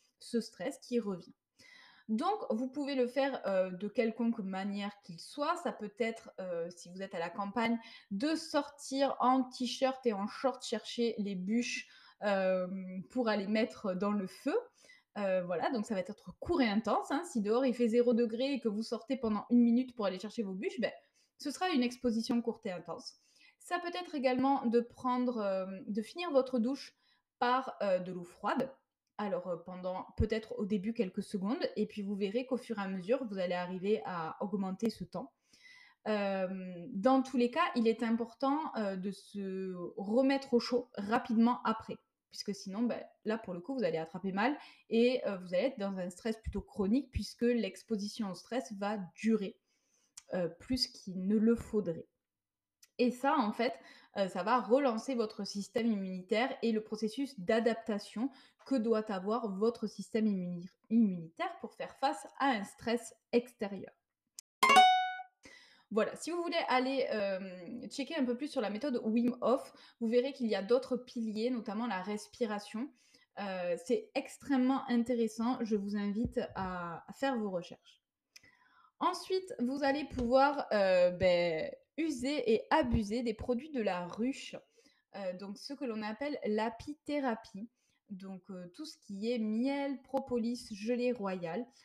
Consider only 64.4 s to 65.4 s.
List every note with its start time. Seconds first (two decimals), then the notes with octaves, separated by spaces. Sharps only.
64.63 C6
64.69 C#5
64.76 F#5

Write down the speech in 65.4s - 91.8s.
Voilà, si vous voulez aller euh, checker un peu plus sur la méthode Wim Hof, vous verrez qu'il y a d'autres piliers, notamment la respiration. Euh, c'est extrêmement intéressant. Je vous invite à, faire vos recherches. Ensuite, vous allez pouvoir ben, user et abuser des produits de la ruche, euh, donc ce que l'on appelle l'apithérapie. Donc euh, tout ce qui est miel, propolis, gelée royale.